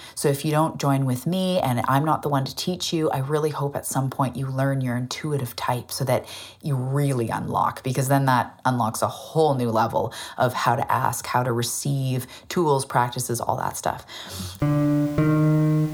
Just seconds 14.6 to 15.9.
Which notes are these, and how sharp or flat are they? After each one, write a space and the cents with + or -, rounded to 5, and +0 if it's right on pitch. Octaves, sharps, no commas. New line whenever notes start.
D3 +0
D#3 -20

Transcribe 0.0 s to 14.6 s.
So if you don't join with me and I'm not the one to teach you, I really hope at some point you learn your intuitive type so that you really unlock, because then that unlocks a whole new level of how to ask, how to receive, tools, practices, all that stuff.